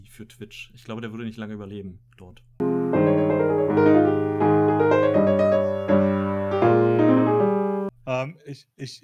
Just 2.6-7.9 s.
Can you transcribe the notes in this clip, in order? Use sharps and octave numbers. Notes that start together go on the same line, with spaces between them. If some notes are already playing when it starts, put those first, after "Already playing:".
Already playing: C3 F3 G#3
G2 D#3 G#3 C5
C#5
C#5
C5
A#4
G#4
C#5
G#2 D#3 G#3
A#4
D#4
F4
G4
G#2 D#3 G#3 G#4
G#4
A#4
C5
C#5
G2 G3 D#5
C#5
D#5
C#5
G2 G3 C#5
G4
A#2 G#3 F4
D#4
C4
D#4
G#4
G3